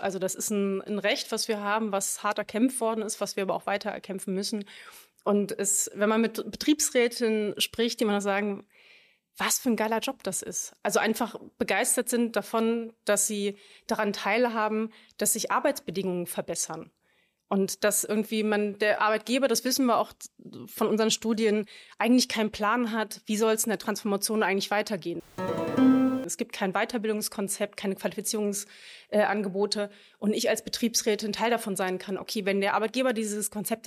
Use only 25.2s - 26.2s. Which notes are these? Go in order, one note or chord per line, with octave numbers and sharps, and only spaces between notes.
F#3
E3
E4
D3
C4